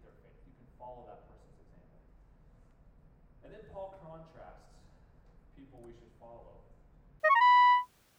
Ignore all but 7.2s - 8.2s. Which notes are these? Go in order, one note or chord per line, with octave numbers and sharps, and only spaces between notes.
D#5
C#6
A#5
B5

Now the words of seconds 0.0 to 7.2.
their faith. You can follow that example. And then Paul contrasts people we should follow